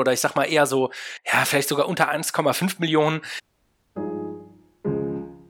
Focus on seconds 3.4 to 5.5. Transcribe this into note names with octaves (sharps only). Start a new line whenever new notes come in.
G2 F3 G#3 D#4 G#4
C#2 C#3 F3 G#3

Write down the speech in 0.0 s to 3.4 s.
oder ich sag mal eher so ja vielleicht sogar unter 1,5 Millionen.